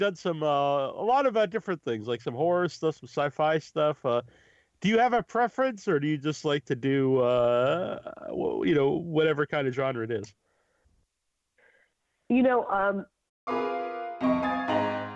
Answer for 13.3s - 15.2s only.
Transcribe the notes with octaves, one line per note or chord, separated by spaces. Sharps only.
F4 G#4 A#4 B4 F5 D6
C2 F2 D#5 C#6 D7
F5 G#5 C#6 D#6 G#6 A6
G#2 D#4 G5 A#5 F#7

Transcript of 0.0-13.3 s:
done some, uh, a lot of uh, different things, like some horror stuff, some sci-fi stuff. Uh, do you have a preference, or do you just like to do, uh, you know, whatever kind of genre it is? You know, um,